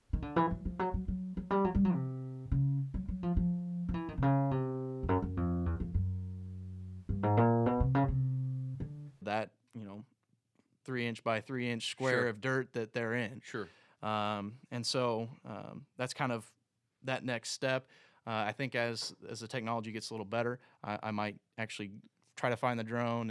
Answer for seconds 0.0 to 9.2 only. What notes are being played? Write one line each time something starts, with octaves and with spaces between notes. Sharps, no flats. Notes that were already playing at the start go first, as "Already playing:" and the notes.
D#3
D3
E3
F#3
F3
F#3
F#3
F#3
F#3
G3
F#3
G3
F#3
C3
C#3
F#3
F#3
F3
F3
F3
E3
D#3
C3
C#3
C3
F2
F#2
F#2
F2
E2
F2
F#2
G2
G#2
A#2
B2
C3
C#3
C3
D3